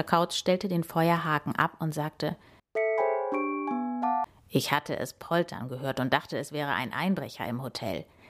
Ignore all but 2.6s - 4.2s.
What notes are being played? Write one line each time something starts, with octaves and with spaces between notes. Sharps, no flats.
A4 E5 B6 C#7
G#4 C5 C#5 G5 G#5 B5
D4 G4 C#6 D7
B3 G#5
F5 F#5 A5 D6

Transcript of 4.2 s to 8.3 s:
ich hatte es poltern gehört und dachte, es wäre ein Einbrecher im Hotel.